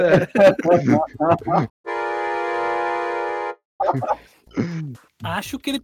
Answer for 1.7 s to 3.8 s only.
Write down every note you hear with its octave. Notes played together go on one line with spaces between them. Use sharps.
F4 G#4 A#4 B4 D5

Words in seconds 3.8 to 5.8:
Acho que ele.